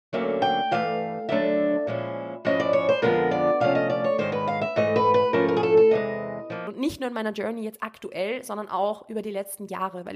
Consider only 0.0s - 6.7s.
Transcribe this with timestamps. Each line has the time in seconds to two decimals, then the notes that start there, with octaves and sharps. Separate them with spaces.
0.13 D2 D3 F#3 A#3 C#4 E5
0.42 G5
0.71 G2 E3 A3 F5
1.29 D#2 D3 F#3 A3 D4 E5
1.87 A#2 F3 G#3 C#4 E4
2.45 G#2 F3 G#3 C#4 E4 D#5
2.60 D5
2.73 C#5
2.89 C5
3.02 F2 D3 F3 G#3 B3 A#4
3.31 D5
3.60 C3 F3 A3 C#4 F5
3.75 D#5
3.90 D5
4.04 C#5
4.18 G#2 D#3 G#3 C5
4.32 B4
4.48 F5
4.61 E5
4.76 G#2 E3 A3 D#5
4.96 B4
5.14 B4
5.33 G#2 F3 A3 C#4 E4 A#4
5.49 A#4
5.57 G#4
5.63 A4
5.77 A4
5.91 E2 C3 E3 G#3 D#5
6.50 F3 A#3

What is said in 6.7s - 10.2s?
Und nicht nur in meiner Journey jetzt aktuell, sondern auch über die letzten Jahre, weil